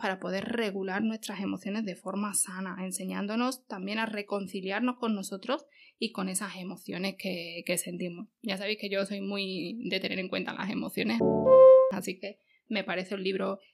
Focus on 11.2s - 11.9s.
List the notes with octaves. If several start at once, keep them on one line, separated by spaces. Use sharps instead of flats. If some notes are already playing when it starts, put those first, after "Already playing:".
Already playing: F#2 D3 F#3 A3
C5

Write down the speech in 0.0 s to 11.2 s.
para poder regular nuestras emociones de forma sana, enseñándonos también a reconciliarnos con nosotros y con esas emociones que, sentimos. Ya sabéis que yo soy muy de tener en cuenta las emociones,